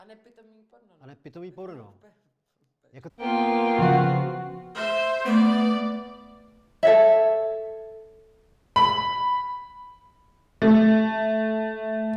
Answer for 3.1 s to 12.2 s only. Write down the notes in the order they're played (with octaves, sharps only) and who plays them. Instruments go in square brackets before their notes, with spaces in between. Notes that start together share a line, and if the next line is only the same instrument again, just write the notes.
[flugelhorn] A#3 [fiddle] B3 F4 [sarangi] G5
[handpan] C#3 F3 F#5 [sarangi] F#4
[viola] C5 E5
[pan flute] A3 [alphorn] B3 [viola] D5
[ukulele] A4 C#5 E5
[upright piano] B5
[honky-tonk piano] A3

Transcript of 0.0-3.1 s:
nepitomý porno. a nepitomý porno. Jako